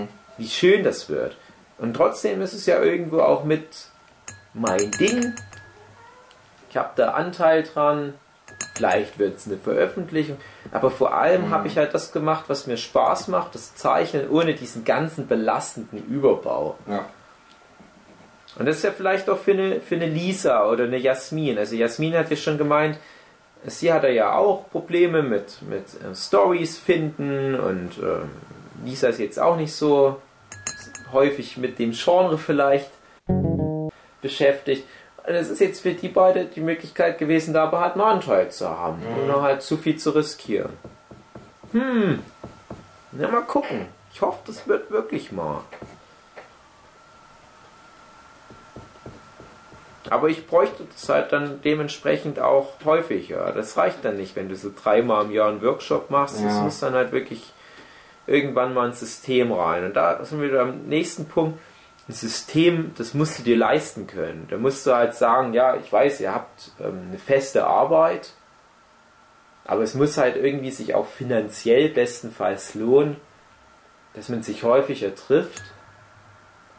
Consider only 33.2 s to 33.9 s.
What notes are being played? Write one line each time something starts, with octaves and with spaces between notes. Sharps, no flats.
F#2 C#3 F#3
E3
D#3